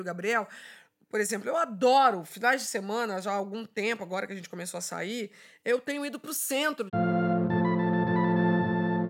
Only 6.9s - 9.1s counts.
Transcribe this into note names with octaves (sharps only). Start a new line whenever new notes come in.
A2 F3 F5
A2 F3 A5
B5
A5
A5
A2 F3 A5
B5
A5
A5
A2 F3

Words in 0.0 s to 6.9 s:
Gabriel, por exemplo, eu adoro finais de semana, já há algum tempo, agora que a gente começou a sair, eu tenho ido para o centro